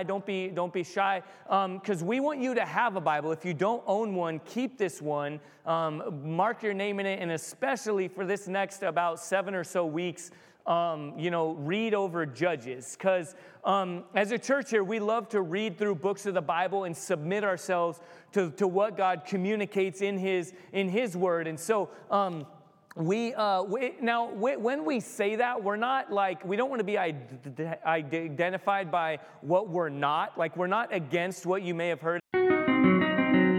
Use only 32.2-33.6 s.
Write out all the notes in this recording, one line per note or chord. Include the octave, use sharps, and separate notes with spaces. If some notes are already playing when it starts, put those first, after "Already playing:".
F#4
D#4
C4
F#3
D#4
C4
F#3